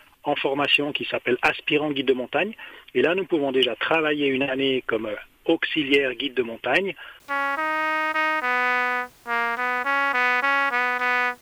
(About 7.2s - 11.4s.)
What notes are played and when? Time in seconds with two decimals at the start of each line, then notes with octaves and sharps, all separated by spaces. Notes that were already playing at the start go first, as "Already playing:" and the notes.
7.29 C#4
7.57 D#4
8.14 D#4
8.42 B3
9.28 A#3
9.57 B3
9.85 C#4
10.14 B3
10.42 C#4
10.71 B3
10.99 B3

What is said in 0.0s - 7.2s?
en formation qui s'appelle aspirant guide de montagne. Et là, nous pouvons déjà travailler une année comme auxiliaire guide de montagne